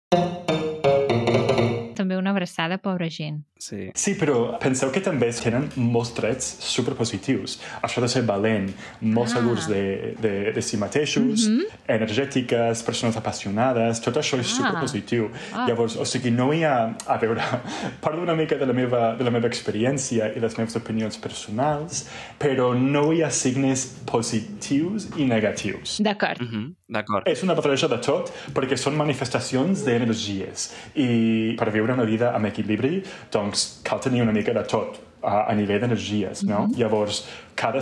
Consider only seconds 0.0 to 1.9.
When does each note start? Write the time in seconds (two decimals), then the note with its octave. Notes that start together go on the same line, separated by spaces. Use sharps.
0.12 F3
0.49 D#3
0.84 C#3
1.10 A#2
1.27 A#2
1.34 C3
1.49 C3
1.58 A#2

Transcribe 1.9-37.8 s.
també una abraçada, pobra gent. Sí. Sí, però penseu que també tenen molts trets superpositius. Això de ser valent, molt Ah. segurs de, de, de si mateixos, energètiques, persones apassionades, tot això és Ah. superpositiu. Ah. Llavors, o sigui, no hi ha... A veure, parlo una mica de la meva, de la meva experiència i les meves opinions personals, però no hi ha signes positius i negatius. D'acord. Mhm, D'acord. És una barreja de tot perquè són manifestacions d'energies i per viure una vida amb equilibri doncs cal tenir una mica de tot a, a nivell d'energies, no? Mm -hmm. Llavors, cada